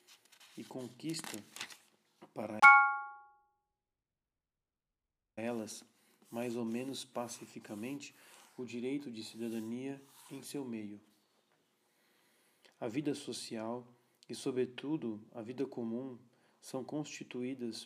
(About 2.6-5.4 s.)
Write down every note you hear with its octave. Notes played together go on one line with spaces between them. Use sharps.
G#5 C#6 F6 C#7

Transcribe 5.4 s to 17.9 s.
elas, mais ou menos pacificamente, o direito de cidadania em seu meio. A vida social e, sobretudo, a vida comum são constituídas